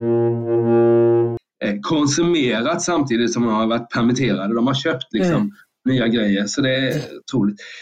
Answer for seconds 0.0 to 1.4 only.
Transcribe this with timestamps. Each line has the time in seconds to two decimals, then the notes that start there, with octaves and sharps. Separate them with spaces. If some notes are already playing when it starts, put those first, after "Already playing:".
Already playing: A#2
0.43 A#2
0.59 A#2